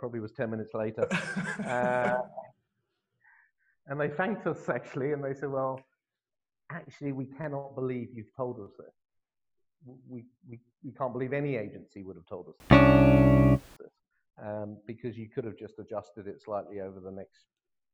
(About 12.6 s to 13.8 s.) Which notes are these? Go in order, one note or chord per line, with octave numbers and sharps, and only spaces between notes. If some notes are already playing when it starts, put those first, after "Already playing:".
C2 C#4 D4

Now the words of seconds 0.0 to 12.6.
probably was ten minutes later. Uh, and they thanked us actually, and they said, "Well, actually, we cannot believe you've told us this. We we we can't believe any agency would have told us